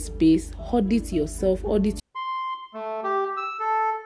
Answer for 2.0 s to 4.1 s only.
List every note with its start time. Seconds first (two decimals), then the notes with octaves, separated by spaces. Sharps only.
2.15 C6
2.74 A3
3.03 G4
3.37 E6
3.60 A4